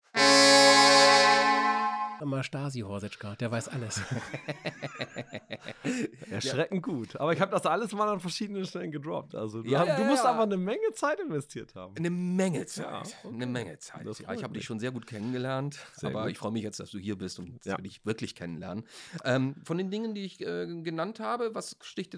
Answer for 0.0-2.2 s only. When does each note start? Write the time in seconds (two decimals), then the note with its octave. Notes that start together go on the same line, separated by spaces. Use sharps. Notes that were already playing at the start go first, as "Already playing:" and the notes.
0.17 C#3 A3 C#4 C#5 F#5 G#5 C6